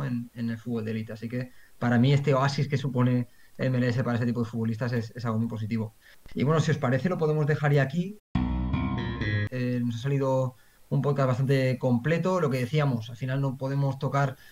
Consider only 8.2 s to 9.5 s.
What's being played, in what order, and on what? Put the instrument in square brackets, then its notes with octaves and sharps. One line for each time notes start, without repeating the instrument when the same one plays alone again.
[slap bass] B1
C2
A#2
G#2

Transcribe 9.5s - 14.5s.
Eh, nos ha salido un podcast bastante completo. Lo que decíamos, al final no podemos tocar